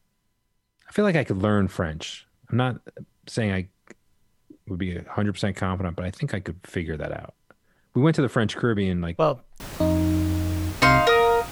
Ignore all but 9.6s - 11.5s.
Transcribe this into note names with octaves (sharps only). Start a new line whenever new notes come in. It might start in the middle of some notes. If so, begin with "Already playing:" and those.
F2 D#4
C2 C3 D#4 F5 C6
A#4 F5 D#6